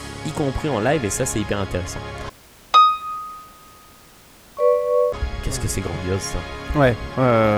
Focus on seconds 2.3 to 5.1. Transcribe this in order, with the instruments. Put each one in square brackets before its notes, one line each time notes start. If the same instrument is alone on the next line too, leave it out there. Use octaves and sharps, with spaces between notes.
[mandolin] D#6
[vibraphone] B4 D5 C#6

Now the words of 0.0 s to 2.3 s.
y compris en live, et ça, c'est hyper intéressant.